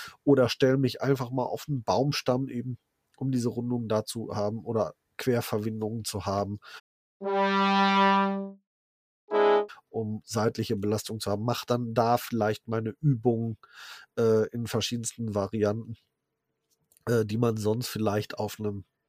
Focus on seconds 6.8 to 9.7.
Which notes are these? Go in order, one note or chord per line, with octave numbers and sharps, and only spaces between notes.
G3
G#3 C4 D4 E4 G#4